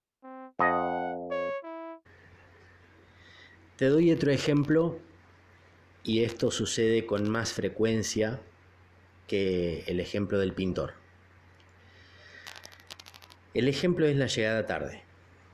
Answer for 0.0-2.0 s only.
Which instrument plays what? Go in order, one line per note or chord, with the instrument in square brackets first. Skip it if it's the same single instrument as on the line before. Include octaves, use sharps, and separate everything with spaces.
[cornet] C4
[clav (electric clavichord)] F2 D#5 [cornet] F#5
[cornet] C#5
E4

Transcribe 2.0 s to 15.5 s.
Te doy otro ejemplo y esto sucede con más frecuencia que el ejemplo del pintor. El ejemplo es la llegada tarde.